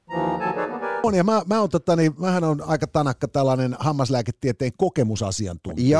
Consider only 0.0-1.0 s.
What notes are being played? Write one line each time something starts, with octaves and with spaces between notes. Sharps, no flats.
D#2 E3 F3 A#5
D#2 F#3 A4 G#5 A5
D#4 G#4 A4 B4 C#5 D5
A#3 B3
G4 A#4 B4 D5 G#5